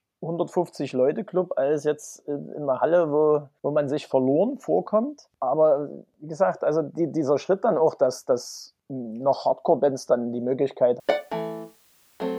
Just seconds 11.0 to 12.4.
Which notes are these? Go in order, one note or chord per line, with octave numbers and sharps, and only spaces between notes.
D5 F#5
E3 A3
F#3 A3 C4